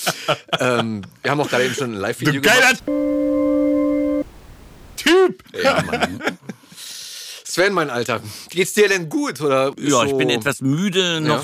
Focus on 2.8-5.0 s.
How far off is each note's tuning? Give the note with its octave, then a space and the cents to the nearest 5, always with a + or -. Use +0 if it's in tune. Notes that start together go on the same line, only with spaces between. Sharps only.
D4 +0 C5 +0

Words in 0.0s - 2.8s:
Ähm, wir haben auch gerade eben schon ein Du Live-Video geiler gemacht.